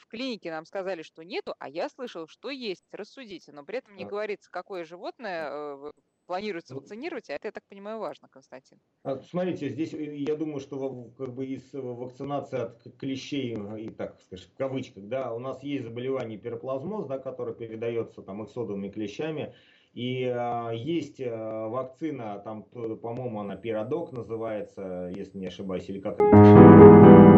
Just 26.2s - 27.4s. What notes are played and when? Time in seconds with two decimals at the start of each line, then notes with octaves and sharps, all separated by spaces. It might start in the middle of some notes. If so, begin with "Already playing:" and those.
Already playing: G#4
26.33 G#2
26.55 E3 G3 B3
26.78 G#2 G#4
27.01 E3 G3 B3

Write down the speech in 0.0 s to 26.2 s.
В клинике нам сказали, что нету, а я слышал, что есть. Рассудите, но при этом не говорится, какое животное э, планируется ну, вакцинировать, а это, я так понимаю, важно, Константин. А, смотрите, здесь э, я думаю, что как бы из вакцинации от клещей, и так скажем, в кавычках, да, у нас есть заболевание пироплазмоз, да, которое передается там эксодовыми клещами, и э, есть э, вакцина, там, по-моему, она Пиродок называется, если не ошибаюсь, или как